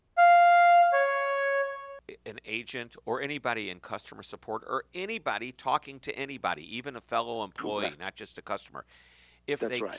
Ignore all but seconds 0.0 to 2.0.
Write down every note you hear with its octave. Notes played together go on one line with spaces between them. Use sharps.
F5
C#5